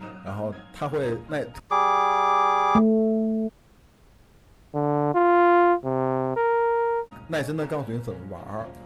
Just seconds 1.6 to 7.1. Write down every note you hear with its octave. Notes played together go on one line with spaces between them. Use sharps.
G3 G#4 D6
A3
D3
F4
C3
A#4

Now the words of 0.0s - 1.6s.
然后他会耐